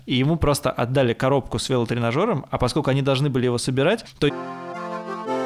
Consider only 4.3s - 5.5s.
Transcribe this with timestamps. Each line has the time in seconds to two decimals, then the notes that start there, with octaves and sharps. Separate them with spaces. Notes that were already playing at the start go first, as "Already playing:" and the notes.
Already playing: C3 F3 C4 F4
4.73 F3 A3 F4 F5
4.91 F4
5.08 G4
5.26 C3 F3 C4 A4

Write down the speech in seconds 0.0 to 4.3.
И ему просто отдали коробку с велотренажером, а поскольку они должны были его собирать, то